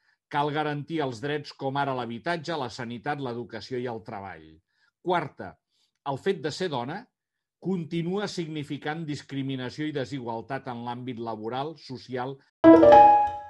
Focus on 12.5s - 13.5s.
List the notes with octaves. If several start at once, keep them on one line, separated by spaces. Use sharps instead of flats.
E4
A#4
D5
G#5